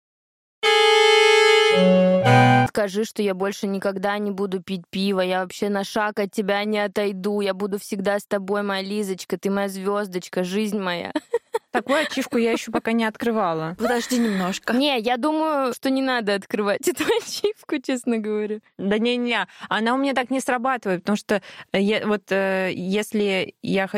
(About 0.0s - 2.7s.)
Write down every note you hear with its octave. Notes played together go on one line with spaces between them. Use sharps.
G#4 A4
F#3 C#5
B2 G#3 B3 G5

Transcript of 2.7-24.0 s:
Скажи, что я больше никогда не буду пить пить пиво, я вообще на шаг от тебя не отойду, я буду всегда с тобой, моя Лизочка, ты моя звездочка, жизнь моя. Такую ачивку я еще пока не открывала. Подожди немножко. Не, я думаю, что не надо открывать эту ачивку, честно говоря. Да не-не, она у меня так не срабатывает, потому что я, вот э, если я